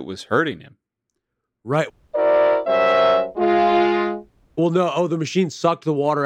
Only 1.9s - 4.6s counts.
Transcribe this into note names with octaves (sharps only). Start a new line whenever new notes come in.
E4 F#4 A#4 C5 D5
F#3 G3 C#4 A#4 C5 E5
G#3 F4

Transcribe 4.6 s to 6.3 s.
Well, no. Oh, the machine sucked the water